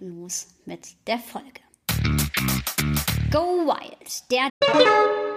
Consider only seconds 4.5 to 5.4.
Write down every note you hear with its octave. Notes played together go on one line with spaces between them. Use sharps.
C#5
A3
D4
B4
G#4